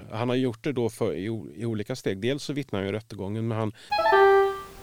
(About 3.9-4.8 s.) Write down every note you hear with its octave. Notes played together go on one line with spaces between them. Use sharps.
G#5
E5
A5
G4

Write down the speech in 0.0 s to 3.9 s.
Han har gjort det då för, i, i olika steg. Dels så vittnar han i rättegången men han,